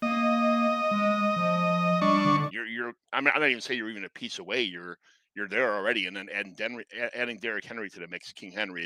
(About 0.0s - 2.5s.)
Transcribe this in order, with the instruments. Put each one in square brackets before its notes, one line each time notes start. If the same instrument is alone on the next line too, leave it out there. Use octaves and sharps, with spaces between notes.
[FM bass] A#3 [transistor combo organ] D#5
[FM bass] G#3
F3
[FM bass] G3 [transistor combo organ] D4 C#6
[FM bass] D3